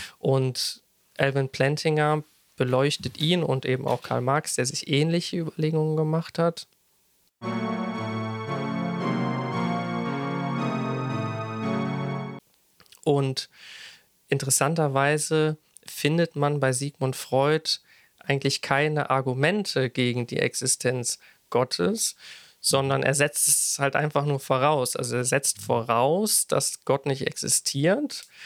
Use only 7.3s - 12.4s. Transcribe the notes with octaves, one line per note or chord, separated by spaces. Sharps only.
A#2 F#3 A3 C#6
A2 A3 C#6
C#3 F3 A3 C#6
C3 D#3 F#3 A#3 C6
A#2 F3 A#3 C#6
C#3 F3 A#3
C3 D#3 A3 D#6
A2 A3 D#6
C#3 F#3 A3 C#6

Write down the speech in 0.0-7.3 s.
Und Alvin Plantinger beleuchtet ihn und eben auch Karl Marx, der sich ähnliche Überlegungen gemacht hat.